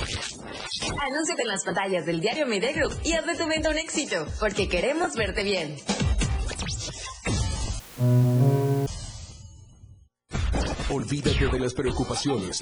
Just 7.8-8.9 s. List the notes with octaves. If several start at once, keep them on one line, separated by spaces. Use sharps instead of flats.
B2
C#3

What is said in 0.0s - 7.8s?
Anúnciate en las pantallas del diario Media Group y haz de tu venta un éxito, porque queremos verte bien.